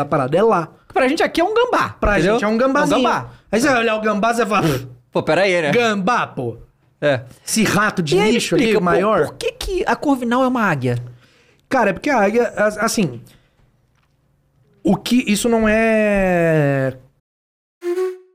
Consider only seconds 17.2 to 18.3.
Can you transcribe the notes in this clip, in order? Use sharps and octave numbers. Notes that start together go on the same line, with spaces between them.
F4
F#4